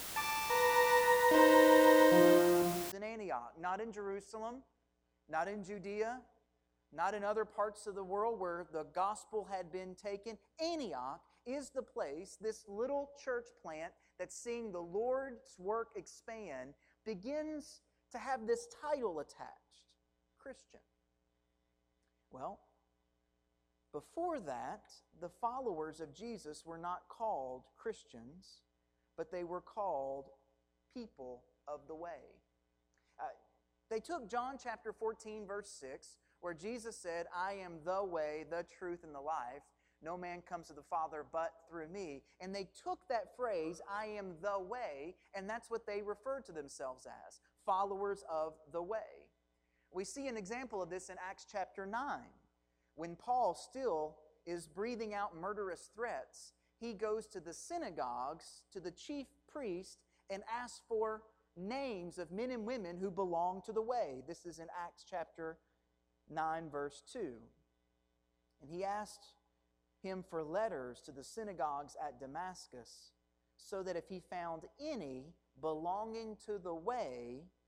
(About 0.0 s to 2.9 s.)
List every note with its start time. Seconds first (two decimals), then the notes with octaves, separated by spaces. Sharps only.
0.16 A5 D6
0.50 B4 A#5
1.31 D#4 C5
2.12 F3